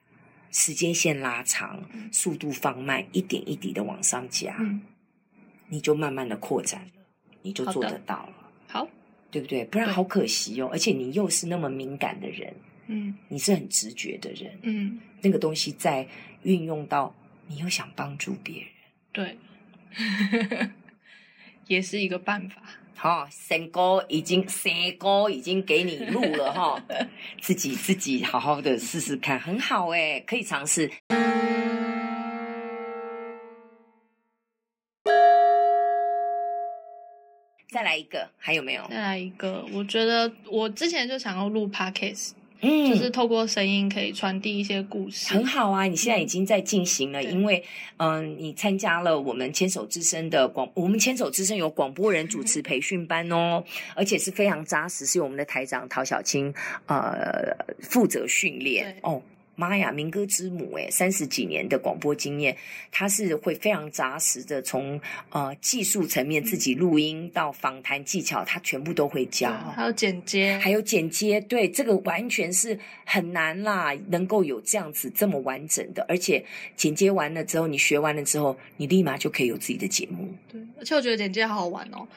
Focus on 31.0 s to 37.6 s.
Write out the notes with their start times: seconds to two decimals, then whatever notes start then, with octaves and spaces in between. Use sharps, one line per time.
31.10 A3 A#3 G5 G#6 A#6
35.06 G#4 E5 F5 G#6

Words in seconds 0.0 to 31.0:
时间线拉长，速度放慢，一点一滴的往上加，嗯，你就慢慢的扩展。你就做得到了，好，对不对？不然好可惜哦。而且你又是那么敏感的人，嗯，你是很直觉的人，嗯，那个东西在运用到你又想帮助别人，对，也是一个办法。好，三哥已经三哥已经给你录了哈，自己自己好好的试试看，很好诶，可以尝试。